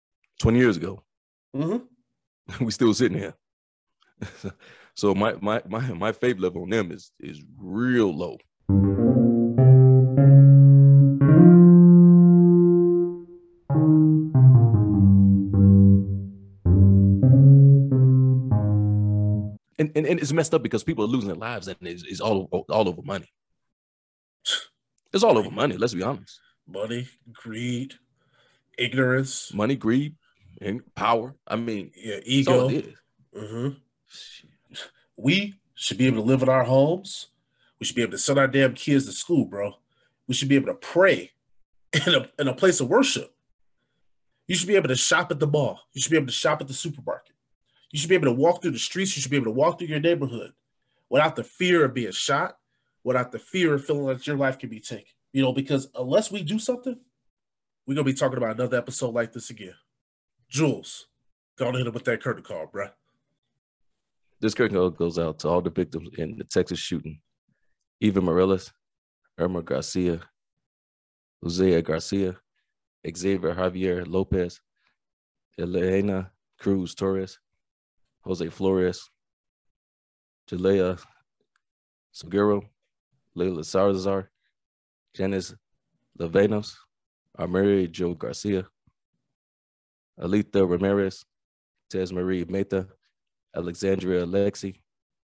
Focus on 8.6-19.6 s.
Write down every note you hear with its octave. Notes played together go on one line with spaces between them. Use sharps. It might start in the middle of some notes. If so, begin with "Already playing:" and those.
G2
G2
A#2
C3
A#2
C3
C#3
C#3
D#3
F3
C#3
D#3
C3
A#2
G#2
G2
G2
F2
G2
C3
C#3
C3
G#2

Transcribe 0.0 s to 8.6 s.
20 years ago. Mm-hmm. we still sitting here. so my my my my faith level on them is is real low.